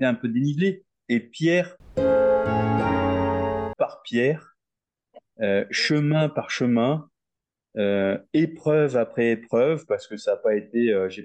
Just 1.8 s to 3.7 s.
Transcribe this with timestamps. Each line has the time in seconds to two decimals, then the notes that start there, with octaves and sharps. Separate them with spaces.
1.97 A3 C#4 G#4 C5
2.46 A2 C#5
2.78 F#2 D#3 A#4 C#5 G5 A#5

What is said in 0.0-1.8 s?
un peu de dénivelé. Et pierre